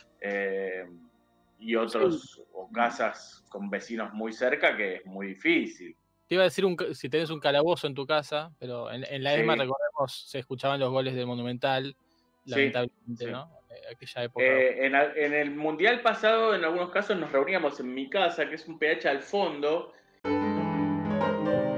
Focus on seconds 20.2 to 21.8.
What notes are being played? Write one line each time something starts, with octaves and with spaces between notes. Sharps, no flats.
G2 A4 B4
G#3
E3
G2
G2
G#3
C#5
G#3 A#4 C5
D#3
C5 D5
C3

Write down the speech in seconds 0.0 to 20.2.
eh, y otros, o casas con vecinos muy cerca, que es muy difícil. Te iba a decir un si tenés un calabozo en tu casa, pero en, en la Sí. ESMA, recordemos, se escuchaban los goles del Monumental, lamentablemente, sí. ¿no? Eh, aquella época. Eh, en el mundial pasado, en algunos casos, nos reuníamos en mi casa, que es un PH al fondo,